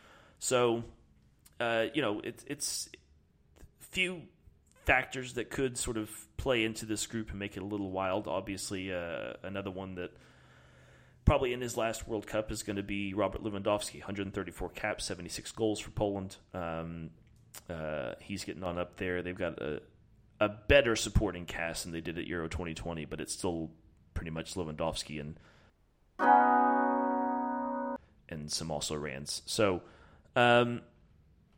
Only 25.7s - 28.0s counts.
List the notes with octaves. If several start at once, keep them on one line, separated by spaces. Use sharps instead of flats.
B3 C#4 D#4 F#4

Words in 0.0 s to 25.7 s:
So, you know, it, it's few factors that could sort of play into this group and make it a little wild. Obviously, uh, another one that probably in his last World Cup is going to be Robert Lewandowski, 134 caps, 76 goals for Poland. Um, uh, he's getting on up there. They've got a, a better supporting cast than they did at Euro 2020, but it's still pretty much Lewandowski and